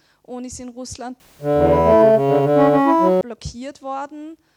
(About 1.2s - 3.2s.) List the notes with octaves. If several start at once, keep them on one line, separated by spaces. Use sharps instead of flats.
D3
E2
E4
A3
C#3
C#3
D3
D3
C#4
C#4
E4
F#3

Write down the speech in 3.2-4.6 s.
blockiert worden.